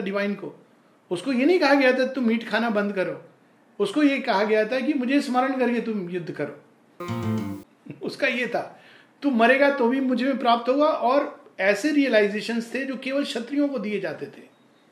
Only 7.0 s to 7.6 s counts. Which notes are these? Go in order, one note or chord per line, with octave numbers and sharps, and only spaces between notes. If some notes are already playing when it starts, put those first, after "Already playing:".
Already playing: F3
A#2
A2
G2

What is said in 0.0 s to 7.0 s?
डिवाइन को। उसको ये नहीं कहा गया था, तुम मीट खाना बंद करो। उसको ये कहा गया था कि, मुझे स्मरण करके तुम युद्ध करो।